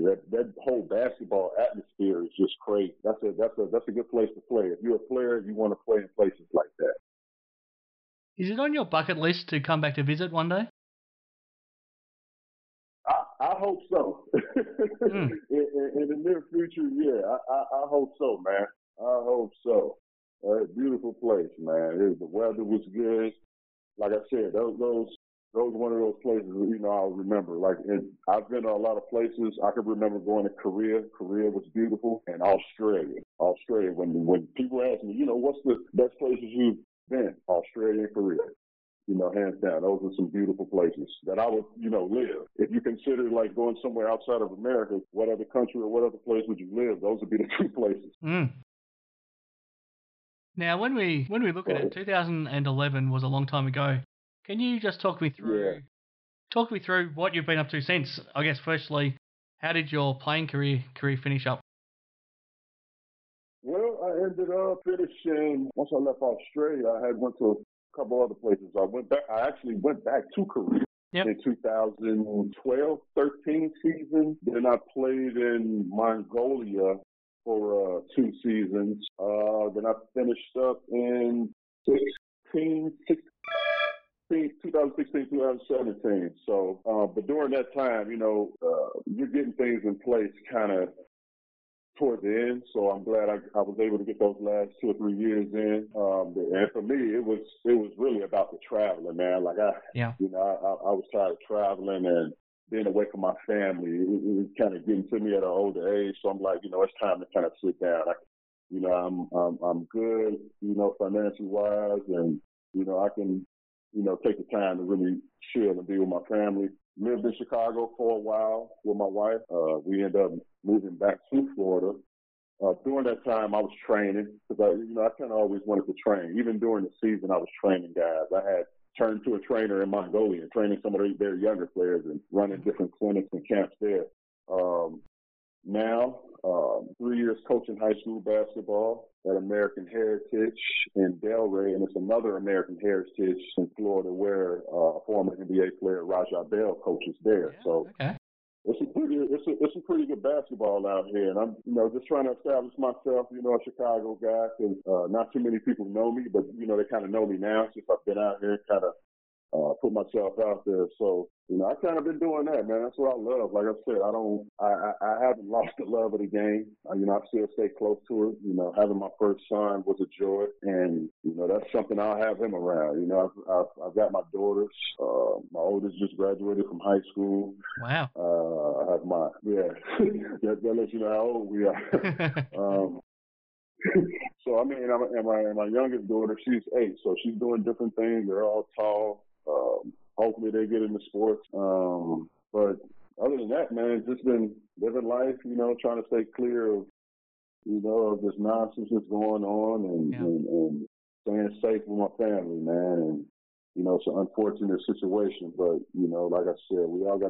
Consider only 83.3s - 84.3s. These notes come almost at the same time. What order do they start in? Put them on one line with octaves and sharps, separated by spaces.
D6 E5 G#6 D5